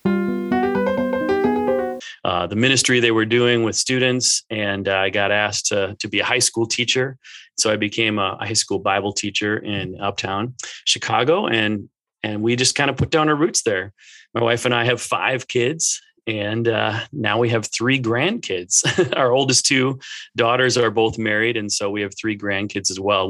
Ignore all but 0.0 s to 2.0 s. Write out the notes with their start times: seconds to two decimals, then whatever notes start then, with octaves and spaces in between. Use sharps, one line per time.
0.05 G3 F4
0.28 B3
0.51 B3 F#4
0.63 G4
0.75 G3 B4
0.86 C5
0.97 B3 C5
1.13 C5
1.21 D#4
1.29 G4
1.44 B3 G#4
1.56 G#4
1.67 G4 C5
1.79 F#4